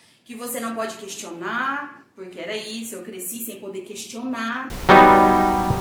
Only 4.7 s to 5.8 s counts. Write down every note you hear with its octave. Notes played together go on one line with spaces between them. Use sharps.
F#3 G3 B3 D#4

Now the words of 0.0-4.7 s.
que você não pode questionar, porque era isso, eu cresci sem poder questionar,